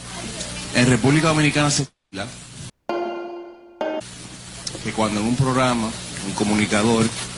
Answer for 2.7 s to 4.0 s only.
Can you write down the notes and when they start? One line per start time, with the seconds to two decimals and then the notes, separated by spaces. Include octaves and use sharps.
2.89 F4
3.81 D#4